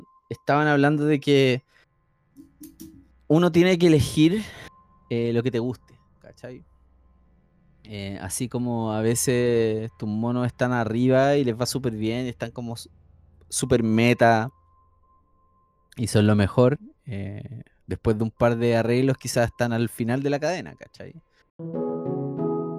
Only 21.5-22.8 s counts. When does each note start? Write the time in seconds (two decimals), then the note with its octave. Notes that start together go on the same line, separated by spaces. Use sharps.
21.59 E3
21.74 E3 B3 G#4 C#5
21.89 E3
22.05 C#3 E3 C#4 F#4 C#5
22.37 E3 B3 E4 G#4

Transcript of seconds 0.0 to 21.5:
estaban hablando de que uno tiene que elegir eh, lo que te guste, ¿cachai? Eh, así como a veces tus monos están arriba y les va súper bien, están como súper meta y son lo mejor. eh, después de un par de arreglos, quizás están al final de la cadena, ¿cachai?